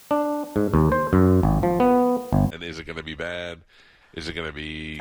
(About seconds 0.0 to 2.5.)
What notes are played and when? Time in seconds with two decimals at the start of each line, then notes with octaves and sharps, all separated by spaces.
0.11 D4
0.56 G#2
0.74 D#2
0.92 C5
1.13 F#2
1.43 G#1
1.63 F3
1.80 B3
2.33 G1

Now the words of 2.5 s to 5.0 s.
And is it going to be bad? Is it going to be?